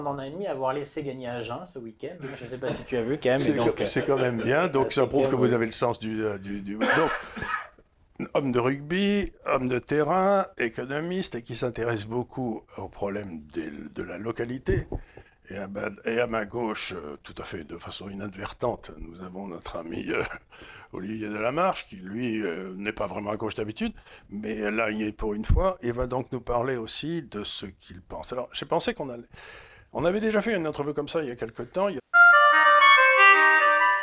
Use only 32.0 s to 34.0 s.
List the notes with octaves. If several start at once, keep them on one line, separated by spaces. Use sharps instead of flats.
F5
D5
D#4
D5
C#6
C5
G4
D#4
D5
B5